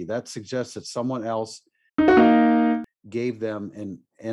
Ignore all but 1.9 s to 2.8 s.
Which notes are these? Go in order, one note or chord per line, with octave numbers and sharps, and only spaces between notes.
D#4
F#4
A#3 D#4